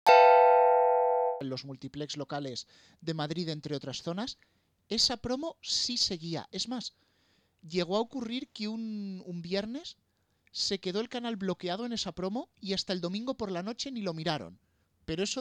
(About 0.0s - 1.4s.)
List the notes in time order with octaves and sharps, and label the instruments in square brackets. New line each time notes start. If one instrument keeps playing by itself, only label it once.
[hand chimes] B4 E5 F5 G5 A5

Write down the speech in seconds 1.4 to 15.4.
en los multiplex locales de Madrid entre otras zonas, esa promo sí seguía. Es más, llegó a ocurrir que un, un viernes se quedó el canal bloqueado en esa promo y hasta el domingo por la noche ni lo miraron. Pero eso